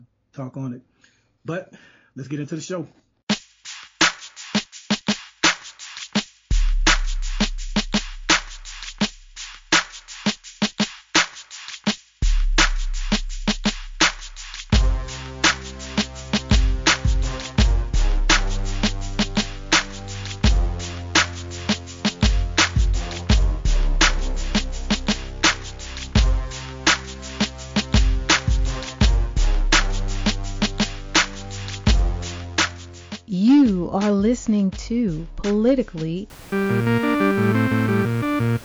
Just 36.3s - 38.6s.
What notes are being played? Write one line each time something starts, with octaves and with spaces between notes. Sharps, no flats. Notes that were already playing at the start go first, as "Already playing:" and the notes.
G3
A#2
A#3
D4
G3
A2
C4
A2
G3
A#2
D4
A#2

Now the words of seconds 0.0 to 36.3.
to talk on it. But let's get into the show. To Politically